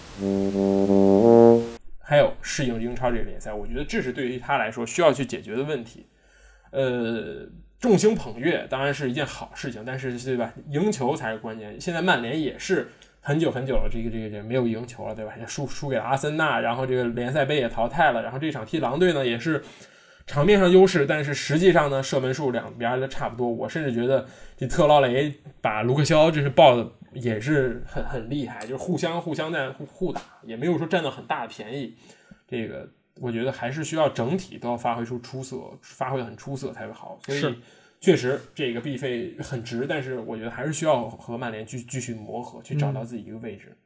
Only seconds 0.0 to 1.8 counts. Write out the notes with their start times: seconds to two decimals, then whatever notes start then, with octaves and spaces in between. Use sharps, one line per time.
0.17 G2
0.51 G2
0.87 G2
1.22 A#2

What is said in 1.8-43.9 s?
还有适应英超这个联赛。我觉得这是对于他来说需要去解决的问题。呃，众星捧月当然是一件好事情，但是对吧？赢球才是关键。现在曼联也是很久很久了，这个这个这个没有赢球了，对吧？输输给了阿森纳，然后这个联赛杯也淘汰了，然后这场踢狼队呢也是场面上优势，但是实际上呢射门数两边的差不多。我甚至觉得这特劳雷把卢克肖这是爆的也是很很厉害，就是互相互相在互互打，也没有说占到很大的便宜。这个我觉得还是需要整体都要发挥出出色，发挥的很出色才会好。所以确实这个必费很值，但是我觉得还是需要和曼联继继续磨合，去找到自己一个位置。